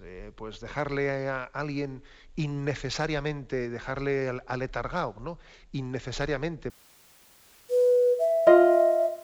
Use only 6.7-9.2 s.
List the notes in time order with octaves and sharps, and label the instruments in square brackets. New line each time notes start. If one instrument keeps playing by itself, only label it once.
[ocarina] B4
E5
[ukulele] F4 D#5